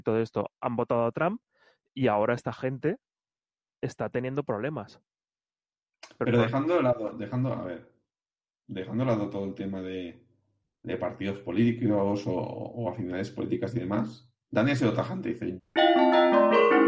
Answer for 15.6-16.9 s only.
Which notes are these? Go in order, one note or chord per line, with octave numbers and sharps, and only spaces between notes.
E4 F4 D#5 F5 G5
C4 D#5 A5
F4 D#5 G5 A#5 E6 A6
A3 D5 C6
A3 G#4 A#4 C#5 C6 C#6
C#4 D#4 E4 C5 F#5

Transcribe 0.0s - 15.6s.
todo esto. Han votado a Trump y ahora esta gente está teniendo problemas. Pero dejando de lado, dejando, a ver, dejando de lado todo el tema de, de partidos políticos o, o afinidades políticas y demás, Dani ha sido tajante, dice,